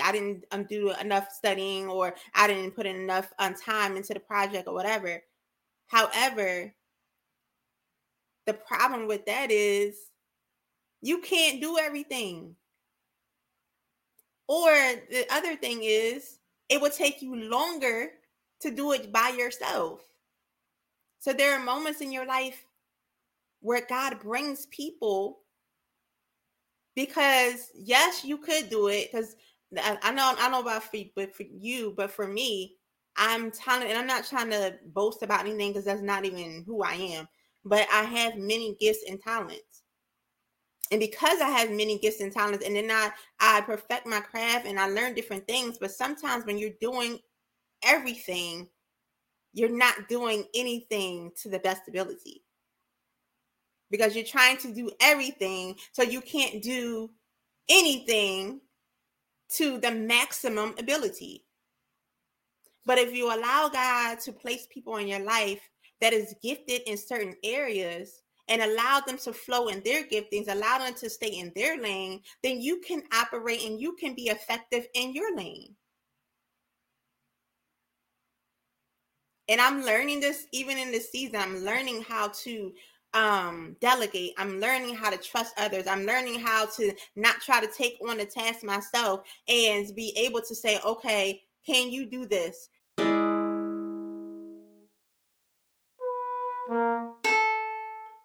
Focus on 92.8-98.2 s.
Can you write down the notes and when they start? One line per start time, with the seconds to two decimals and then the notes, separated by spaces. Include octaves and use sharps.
92.98 G#3 E4 D5
96.01 B4
96.69 A#3
97.24 A4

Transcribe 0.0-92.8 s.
I didn't um, do enough studying or I didn't put in enough um, time into the project or whatever. However, the problem with that is you can't do everything. Or the other thing is it will take you longer to do it by yourself. So there are moments in your life where God brings people because yes, you could do it because I know I know about for but for you, but for me, I'm telling, and I'm not trying to boast about anything because that's not even who I am. But I have many gifts and talents, and because I have many gifts and talents, and then I I perfect my craft and I learn different things. But sometimes when you're doing everything, you're not doing anything to the best ability because you're trying to do everything, so you can't do anything to the maximum ability. But if you allow God to place people in your life that is gifted in certain areas and allow them to flow in their giftings, allow them to stay in their lane, then you can operate and you can be effective in your lane. And I'm learning this even in this season. I'm learning how to um delegate i'm learning how to trust others i'm learning how to not try to take on the task myself and be able to say okay can you do this